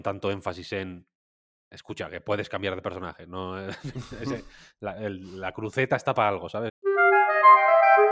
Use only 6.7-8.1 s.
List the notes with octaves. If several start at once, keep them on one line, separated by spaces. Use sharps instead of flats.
G4
F5
G#5
D#5
C6
G5
E5
G5
G#4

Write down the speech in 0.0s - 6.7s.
tanto énfasis en. Escucha, que puedes cambiar de personaje. No, Ese- la, cruceta está para algo, ¿sabes?